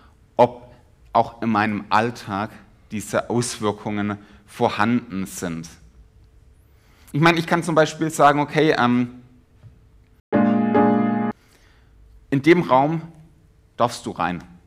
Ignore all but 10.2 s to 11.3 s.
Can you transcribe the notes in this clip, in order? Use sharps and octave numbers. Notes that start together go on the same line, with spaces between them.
A#2 G#3 D4 G#4
A#2 G#3 D4 G#4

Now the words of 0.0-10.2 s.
ob auch in meinem Alltag diese Auswirkungen vorhanden sind. Ich meine, ich kann zum Beispiel sagen, okay, ähm,